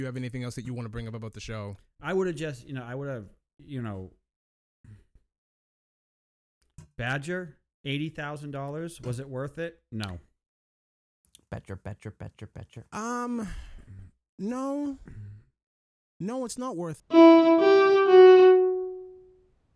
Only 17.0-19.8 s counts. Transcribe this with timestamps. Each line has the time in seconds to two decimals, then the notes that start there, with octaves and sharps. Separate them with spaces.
17.12 E4
17.60 G4
18.07 F#4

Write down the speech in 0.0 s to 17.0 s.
you have anything else that you want to bring up about the show, I would have just, you know, I would have, you know, Badger, eighty thousand dollars. Was it worth it? No. Badger, badger, badger, badger. um, no, no, it's not worth